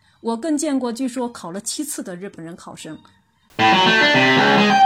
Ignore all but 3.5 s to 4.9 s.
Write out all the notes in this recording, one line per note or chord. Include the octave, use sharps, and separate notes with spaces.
A2
F#3
A3
D4
C3
C#2
G#3
G5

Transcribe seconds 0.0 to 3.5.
我更见过，据说考了七次的日本人考生。